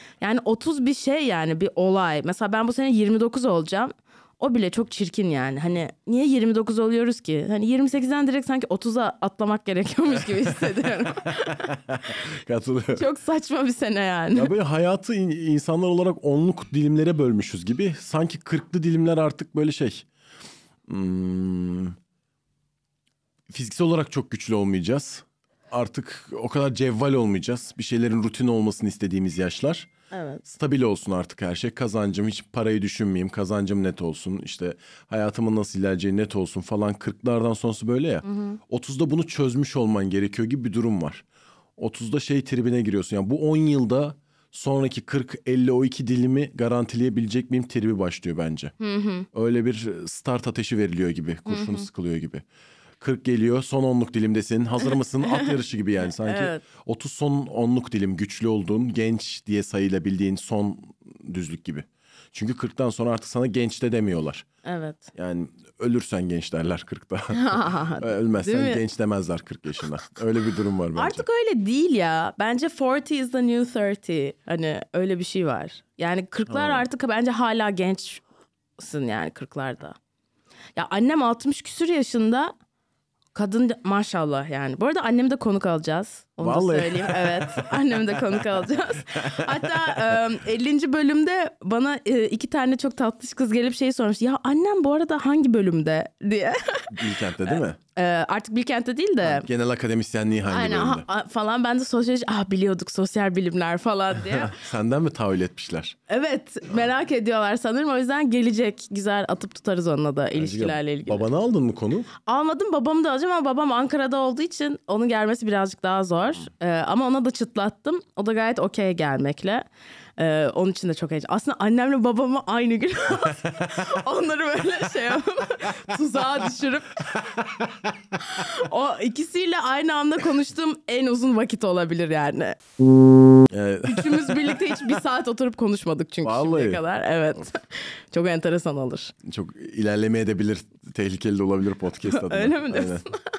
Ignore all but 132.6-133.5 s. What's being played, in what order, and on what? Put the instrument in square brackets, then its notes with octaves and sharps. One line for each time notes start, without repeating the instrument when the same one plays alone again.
[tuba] C3